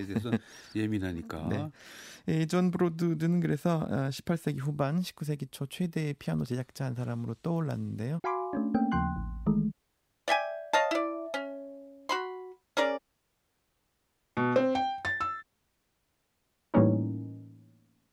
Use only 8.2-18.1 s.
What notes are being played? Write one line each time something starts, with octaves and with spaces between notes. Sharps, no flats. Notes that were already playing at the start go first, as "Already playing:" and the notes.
F#4 F5 G#5 B5 C6 D6
A3 C#4 D4
A3 A#3 C4 C#4 G5
D#2 C#3 F3 G5 C6 F#6
A1
D#3 E3 G#3 A3
D5 E5 G5 G#5
C#5 D#5 F5 A5
E4 D5
C#4
F#4 B5 C6
C#4 G#4 A#4 D5
B2
C4
G5
A6
E6
A2 E3 G3 A#3 C#4 D#4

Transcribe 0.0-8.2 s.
대해서 예민하니까. 네. 이존 브로드우드는 그래서 어, 18세기 후반, 19세기 초 최대의 피아노 제작자 한 사람으로 떠올랐는데요.